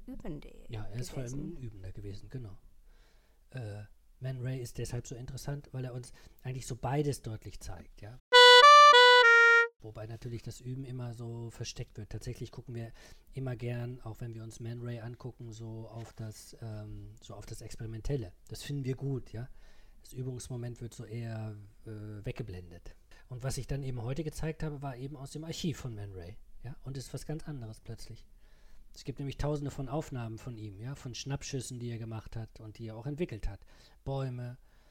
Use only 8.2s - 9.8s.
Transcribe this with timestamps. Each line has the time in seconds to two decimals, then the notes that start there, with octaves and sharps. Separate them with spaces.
8.33 B4
8.63 D5
8.93 B4
9.23 A#4